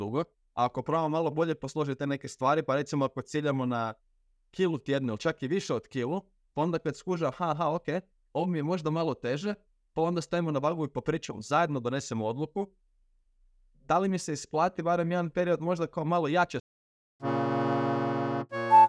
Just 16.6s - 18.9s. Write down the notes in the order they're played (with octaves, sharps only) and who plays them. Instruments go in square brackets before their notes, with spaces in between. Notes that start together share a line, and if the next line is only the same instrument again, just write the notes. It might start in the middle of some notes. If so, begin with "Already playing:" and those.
[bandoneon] A#2 C#3
A#2 C#5
[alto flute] A5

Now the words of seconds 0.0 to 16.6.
dugo. A ako probamo malo bolje posložiti te neke stvari, pa recimo ako ciljamo na kilu tjedno ili čak i više od kilu, pa onda kad skuža, ha, ha, ok, ovo mi je možda malo teže, pa onda stavimo na vagu i popričamo, zajedno donesemo odluku. Da li mi se isplati barem jedan period možda kao malo jače